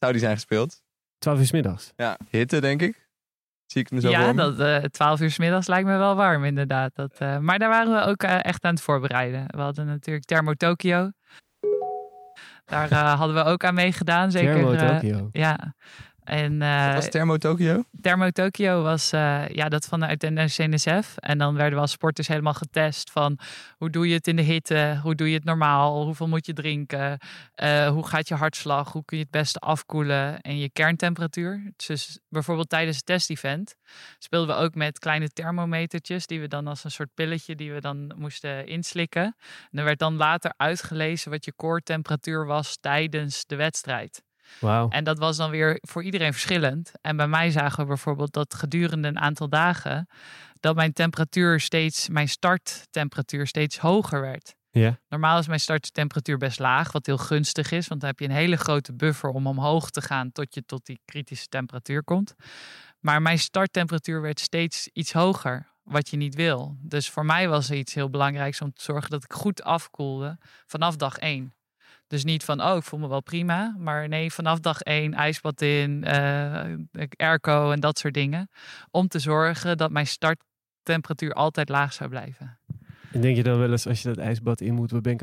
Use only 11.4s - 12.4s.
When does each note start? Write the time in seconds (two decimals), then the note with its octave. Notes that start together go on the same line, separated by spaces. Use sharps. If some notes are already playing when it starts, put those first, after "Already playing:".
11.64 G#4
11.73 B4
11.81 F#5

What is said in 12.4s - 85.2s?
Daar eh, hadden we ook aan meegedaan. Zeker, Thermo eh, Tokyo. ja. En eh, Wat was Thermo Tokyo? Thermo Tokyo was eh, ja, dat vanuit de CNSF. En dan werden we als sporters helemaal getest van hoe doe je het in de hitte? Hoe doe je het normaal? Hoeveel moet je drinken? Eh, hoe gaat je hartslag? Hoe kun je het beste afkoelen? En je kerntemperatuur. Dus bijvoorbeeld tijdens het testevent speelden we ook met kleine thermometertjes. Die we dan als een soort pilletje die we dan moesten inslikken. En er werd dan later uitgelezen wat je core temperatuur was tijdens de wedstrijd. En dat was dan weer voor iedereen verschillend. En bij mij zagen we bijvoorbeeld dat gedurende een aantal dagen dat mijn temperatuur steeds, mijn starttemperatuur steeds hoger werd. Ja. Normaal is mijn starttemperatuur best laag, wat heel gunstig is, want dan heb je een hele grote buffer om omhoog te gaan tot je tot die kritische temperatuur komt. Maar mijn starttemperatuur werd steeds iets hoger, wat je niet wil. Dus voor mij was er iets heel belangrijks om te zorgen dat ik goed afkoelde vanaf dag één. Dus niet van, oh, ik voel me wel prima. Maar nee, vanaf dag één ijsbad in, uh, airco en dat soort dingen. Om te zorgen dat mijn starttemperatuur altijd laag zou blijven. En denk je dan wel eens als je dat ijsbad in moet, waar ben ik